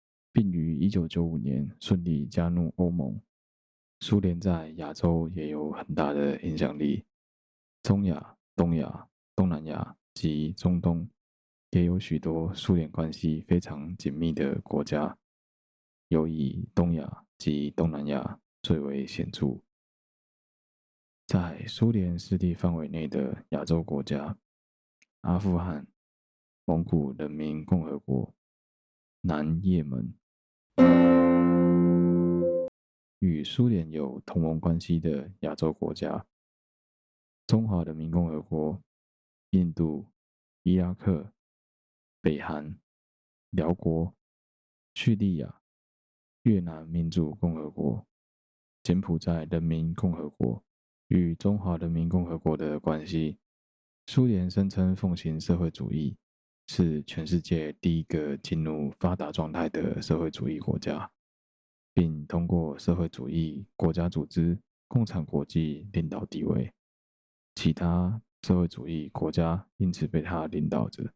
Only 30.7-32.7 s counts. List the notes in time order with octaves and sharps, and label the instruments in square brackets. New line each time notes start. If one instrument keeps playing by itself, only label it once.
[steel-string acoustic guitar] F2 F3 C4 D4